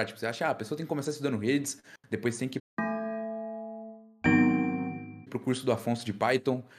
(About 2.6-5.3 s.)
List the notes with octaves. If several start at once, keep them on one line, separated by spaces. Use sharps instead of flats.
A3 G#5
G#2 D#3 F#3 B3 C4 D#4 D7